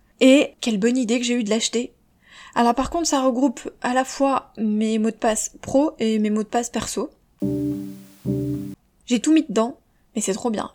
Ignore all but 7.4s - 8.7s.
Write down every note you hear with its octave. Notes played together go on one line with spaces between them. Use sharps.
D2 C3 G3 D4
D2 C3 G3 D4